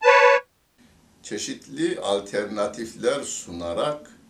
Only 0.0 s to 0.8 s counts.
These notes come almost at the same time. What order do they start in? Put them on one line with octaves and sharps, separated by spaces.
A5 B4 C#5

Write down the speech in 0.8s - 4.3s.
çeşitli alternatifler sunarak